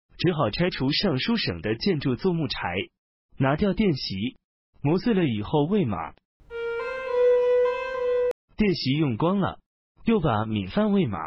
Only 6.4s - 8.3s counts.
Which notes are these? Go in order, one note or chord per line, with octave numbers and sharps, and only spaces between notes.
A#4
C5
B4
B4
C5
B4